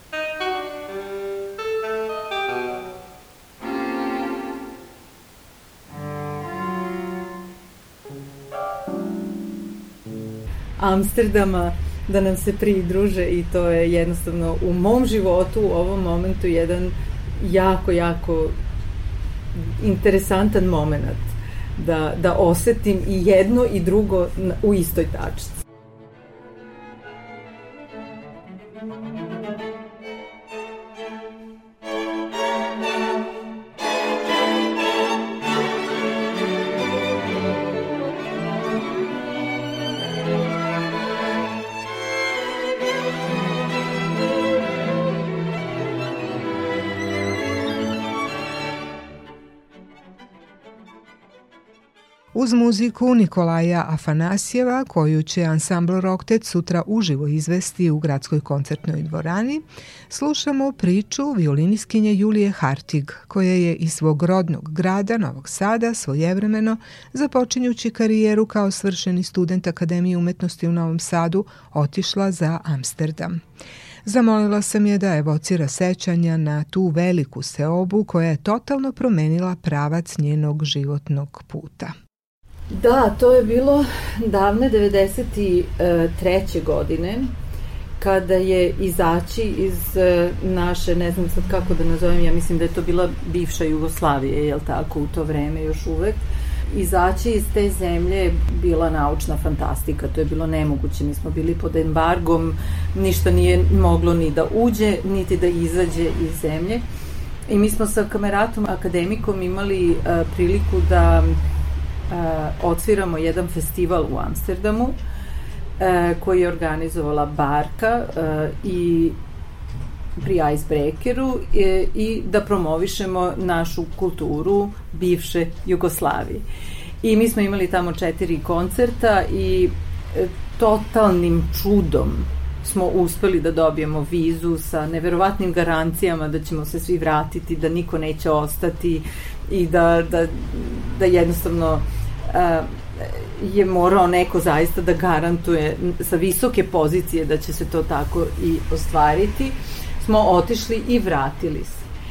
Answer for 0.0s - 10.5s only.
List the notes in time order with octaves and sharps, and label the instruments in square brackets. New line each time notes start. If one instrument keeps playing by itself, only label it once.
[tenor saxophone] D#4
F#4
D4
G3
A4
A3
D#5
G4
B2
F#3
[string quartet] A#3 C4 C#4 F4 G4 A4
[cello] G2 D3
F#3 F4
[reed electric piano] C#3 G#4
C#5 D5 E5 F5 G5 D6
F#3 G#3 C#4 D4 E4
A2 C#3